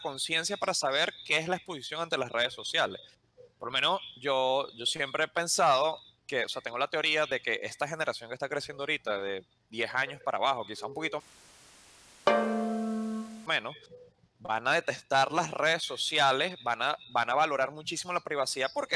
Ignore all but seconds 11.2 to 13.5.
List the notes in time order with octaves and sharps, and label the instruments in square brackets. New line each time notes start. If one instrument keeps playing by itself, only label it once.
[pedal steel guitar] A3 [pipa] A#3 F4 C5 [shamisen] D5